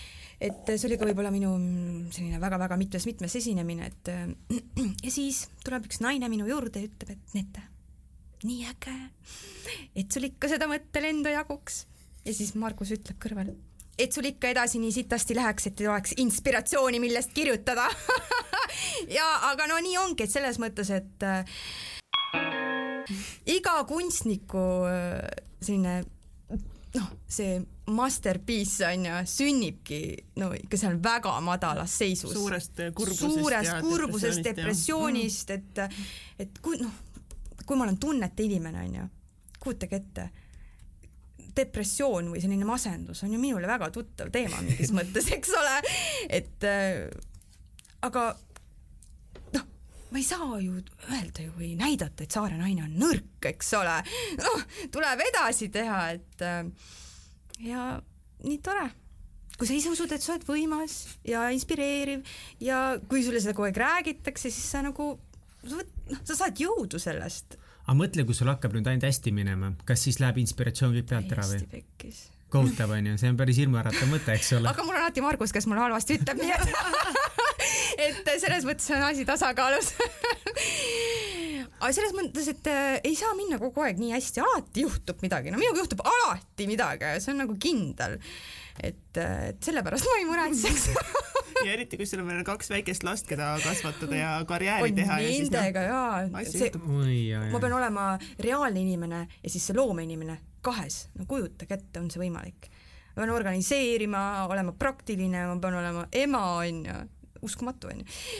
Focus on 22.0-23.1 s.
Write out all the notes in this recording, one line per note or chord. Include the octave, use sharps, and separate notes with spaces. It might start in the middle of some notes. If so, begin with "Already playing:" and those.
C#6
E3 C#4 D#4 C#5
C4 A#4 C#5